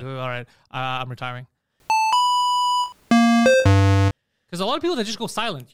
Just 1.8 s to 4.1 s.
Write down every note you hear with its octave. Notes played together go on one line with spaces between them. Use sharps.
A5
B5
A#3
C5
G2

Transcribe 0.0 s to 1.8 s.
like, "All right, uh, I'm retiring."